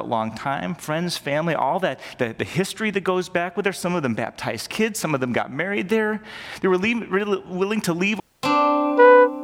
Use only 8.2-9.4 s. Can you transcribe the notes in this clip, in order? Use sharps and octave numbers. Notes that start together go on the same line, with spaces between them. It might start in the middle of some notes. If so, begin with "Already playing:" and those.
C4 D4
B4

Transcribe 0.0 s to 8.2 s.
a long time, friends, family, all that, the, the history that goes back with there. Some of them baptized kids, some of them got married there. They were leave, really willing to leave